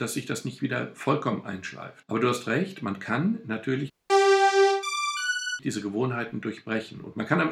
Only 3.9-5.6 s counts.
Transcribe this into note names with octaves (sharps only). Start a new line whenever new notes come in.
G4
D6
F#6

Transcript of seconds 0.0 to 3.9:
dass sich das nicht wieder vollkommen einschleift. Aber du hast recht, man kann natürlich